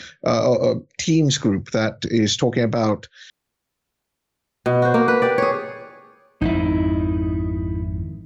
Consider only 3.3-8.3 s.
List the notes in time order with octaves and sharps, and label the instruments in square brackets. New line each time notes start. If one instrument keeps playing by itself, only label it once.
[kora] B2
F#4 C5
A#3
B4
G4 D5
G#4 C#5
[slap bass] G#1 F2 D#3 [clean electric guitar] D#4 E4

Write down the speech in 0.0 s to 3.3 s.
uh, a Teams group that is talking about,